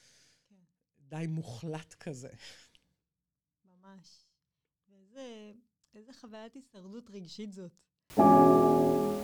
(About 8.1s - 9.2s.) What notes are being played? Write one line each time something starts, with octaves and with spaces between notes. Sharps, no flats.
E1 C#4 F#4 E5 G#5 D6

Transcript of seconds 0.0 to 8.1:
די מוחלט כזה. ממש. ואיזה איזה חוויית הישרדות רגשית זאת.